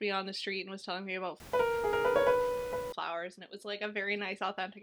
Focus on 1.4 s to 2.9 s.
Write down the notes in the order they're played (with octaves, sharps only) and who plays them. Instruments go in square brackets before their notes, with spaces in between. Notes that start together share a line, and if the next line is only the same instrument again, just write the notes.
[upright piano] B4
A#4
G#4
A#4
B4
C#5
B4
B4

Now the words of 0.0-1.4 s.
me on the street and was telling me about